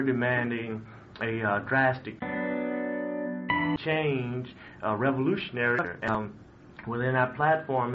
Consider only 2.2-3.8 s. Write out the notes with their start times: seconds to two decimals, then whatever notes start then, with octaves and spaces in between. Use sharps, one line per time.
2.22 F#3 B3 D4
3.50 E3 B3 D4 B5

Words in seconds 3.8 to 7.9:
change, uh, revolutionary. Um, within our platform,